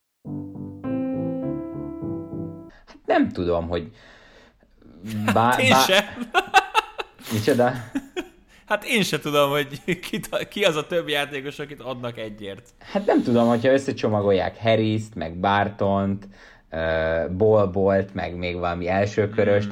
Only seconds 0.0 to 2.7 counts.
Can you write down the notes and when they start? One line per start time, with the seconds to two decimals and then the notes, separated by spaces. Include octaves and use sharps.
0.25 G1 G2 D3
0.54 G1 G2 D3
0.84 A1 A2 E3 C4
1.13 A1 A2 E3
1.42 D2 D3 E4
1.72 D2 D3
2.01 A1 G2 E3
2.31 A1 G2 E3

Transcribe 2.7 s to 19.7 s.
Hát nem tudom, hogy bá, hát én bá... sem. Micsoda? Hát én se tudom, hogy ki, ki az a több játékos, akit adnak egyért. Hát nem tudom, hogyha összecsomagolják Harris-t, meg Bartont, uh, Bolbolt, meg még valami elsőköröst, mm.